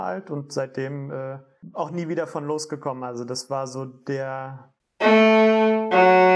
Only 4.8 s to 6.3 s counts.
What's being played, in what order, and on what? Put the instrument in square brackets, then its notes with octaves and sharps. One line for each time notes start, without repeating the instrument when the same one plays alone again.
[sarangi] A3
F#3